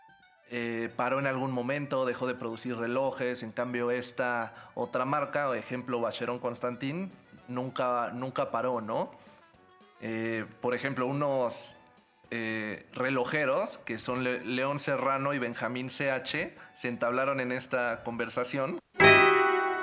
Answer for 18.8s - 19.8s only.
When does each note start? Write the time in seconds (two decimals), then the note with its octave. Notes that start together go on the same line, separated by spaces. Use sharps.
19.00 E4 F#4 G4 D#5 B6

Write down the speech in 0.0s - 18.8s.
eh, paró en algún momento, dejó de producir relojes. En cambio, esta otra marca, ejemplo, Vacheron Constantin, nunca, nunca paró, ¿no? Eh, por ejemplo, unos eh, relojeros que son Le- León Serrano y Benjamín CH se entablaron en esta conversación,